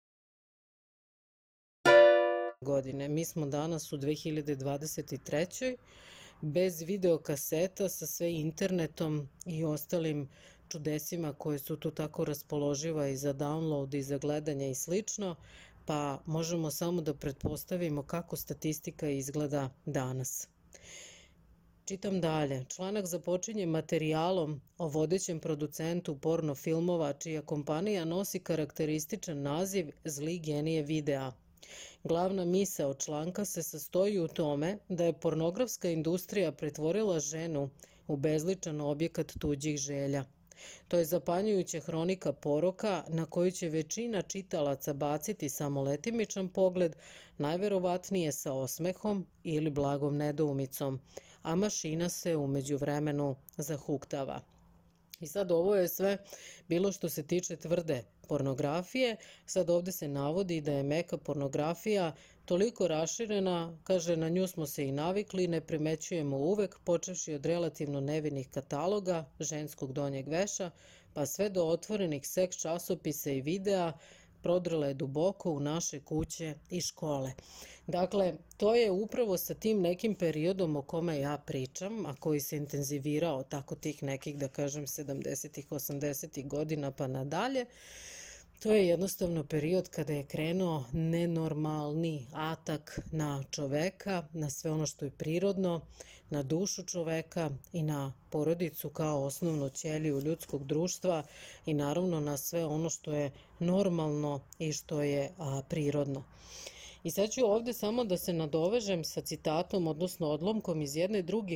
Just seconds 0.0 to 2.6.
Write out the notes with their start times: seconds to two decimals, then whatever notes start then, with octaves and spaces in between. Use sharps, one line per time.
1.85 F4 B4 D5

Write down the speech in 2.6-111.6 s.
godine. Mi smo danas u 2023. bez videokaseta sa sve internetom i ostalim čudesima koje su tu tako raspoloživa i za download i za gledanje i slično, pa možemo samo da pretpostavimo kako statistika izgleda danas. Čitam dalje. Članak započinje materijalom o vodećem producentu porno filmova čija kompanija nosi karakterističan naziv Zli genije videa. Glavna misa od članka se sastoji u tome da je pornografska industrija pretvorila ženu u bezličan objekat tuđih želja. To je zapanjujuća hronika poroka na koju će većina čitalaca baciti samo letimičan pogled, najverovatnije sa osmehom ili blagom nedoumicom, a mašina se umeđu vremenu zahuktava. I sad ovo je sve bilo što se tiče tvrde pornografije. Sad ovde se navodi da je meka pornografija toliko raširena, kaže na nju smo se i navikli, ne primećujemo uvek, počevši od relativno nevinih kataloga ženskog donjeg veša, pa sve do otvorenih seks časopisa i videa, prodrla je duboko u naše kuće i škole. Dakle, to je upravo sa tim nekim periodom o kome ja pričam, a koji se intenzivirao tako tih nekih, da kažem, 70-ih, 80-ih godina pa nadalje, To je jednostavno period kada je krenuo nenormalni atak na čoveka, na sve ono što je prirodno, na dušu čoveka i na porodicu kao osnovnu ćeliju ljudskog društva i naravno na sve ono što je normalno i što je a, prirodno. I sad ću ovde samo da se nadovežem sa citatom, odnosno odlomkom iz jedne druge